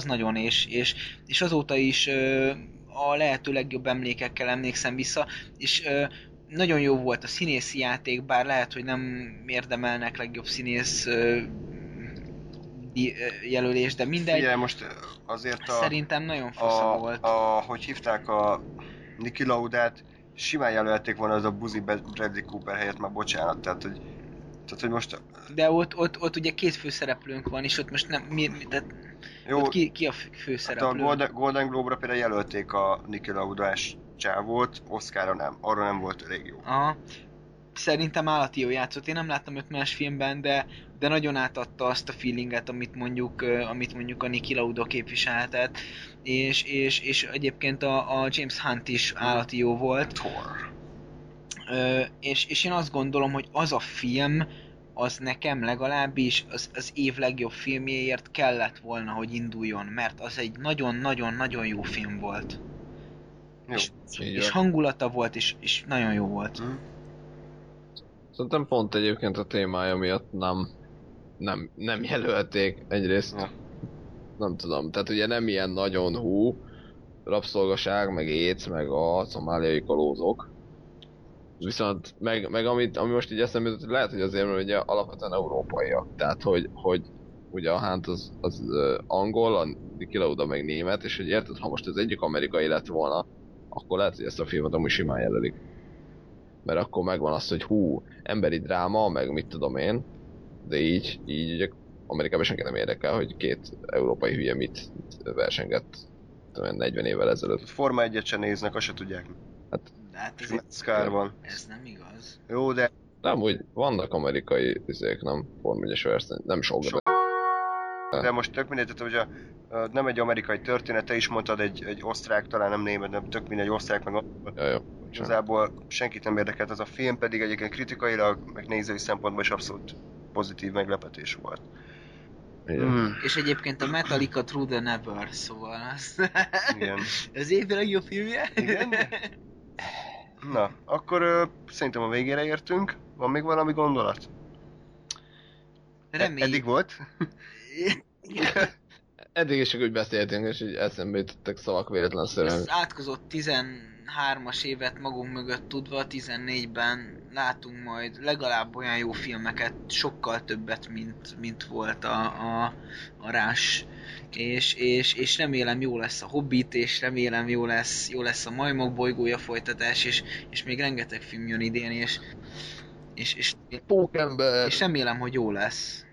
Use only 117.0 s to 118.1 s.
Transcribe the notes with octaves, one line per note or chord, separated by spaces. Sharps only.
F#4 A#4 C#6